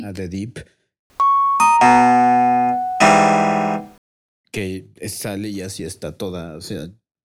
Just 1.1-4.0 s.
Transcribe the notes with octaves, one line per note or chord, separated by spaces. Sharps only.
C#6
A#5 D#6
B2 F#5
G#2 E3 G3